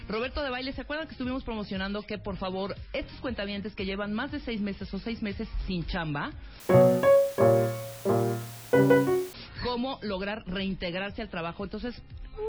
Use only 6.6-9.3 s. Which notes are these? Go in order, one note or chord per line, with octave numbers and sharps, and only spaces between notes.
B2 F#3 C#5
C#5
A#2 G3 C#5
A#2 G3
C#3 G3 B4
B4
F#4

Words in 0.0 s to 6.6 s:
Roberto de Baile, ¿se acuerdan que estuvimos promocionando que, por favor, estos cuentavientes que llevan más de seis meses o seis meses sin chamba,